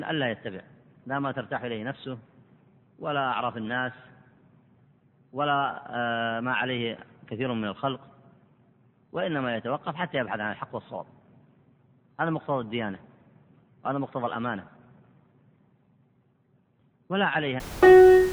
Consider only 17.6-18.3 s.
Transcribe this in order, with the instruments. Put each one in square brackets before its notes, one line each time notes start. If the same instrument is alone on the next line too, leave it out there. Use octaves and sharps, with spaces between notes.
[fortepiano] F#4